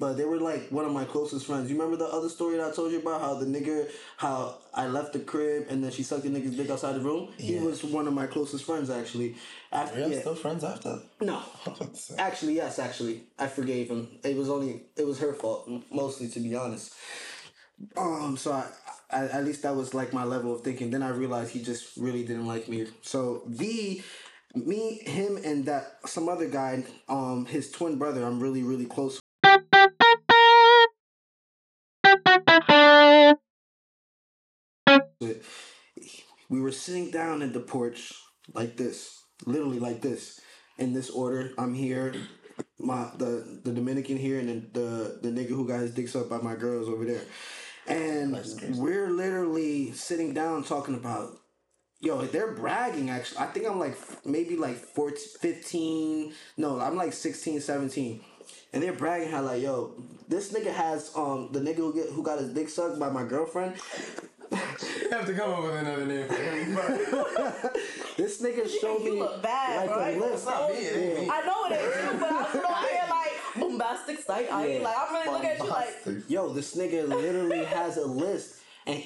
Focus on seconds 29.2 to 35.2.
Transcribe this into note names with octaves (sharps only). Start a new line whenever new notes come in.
G4
G4
A#4
A#4
G4
F#4
E4
D4
C#4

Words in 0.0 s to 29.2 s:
But they were like one of my closest friends. You remember the other story that I told you about how the nigga, how I left the crib and then she sucked the nigga's dick outside the room. He was one of my closest friends actually. After, Are y'all yeah. still friends after? No. Actually, yes. Actually, I forgave him. It was only it was her fault, mostly to be honest. Um. So I, I at least that was like my level of thinking. Then I realized he just really didn't like me. So V, me, him, and that some other guy, um, his twin brother, I'm really really close